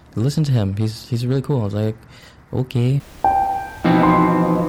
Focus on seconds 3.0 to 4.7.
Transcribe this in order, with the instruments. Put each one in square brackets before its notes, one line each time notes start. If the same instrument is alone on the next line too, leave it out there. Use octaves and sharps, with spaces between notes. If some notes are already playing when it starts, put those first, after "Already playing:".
[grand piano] G5
[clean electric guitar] B2 E3 C4 [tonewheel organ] F3 D#4
[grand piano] C6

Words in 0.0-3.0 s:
listen to him. He's he's really cool. I was like, okay.